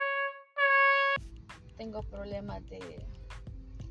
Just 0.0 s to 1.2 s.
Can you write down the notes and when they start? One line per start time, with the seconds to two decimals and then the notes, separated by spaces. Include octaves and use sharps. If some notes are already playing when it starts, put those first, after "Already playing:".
Already playing: C#5
0.59 C#5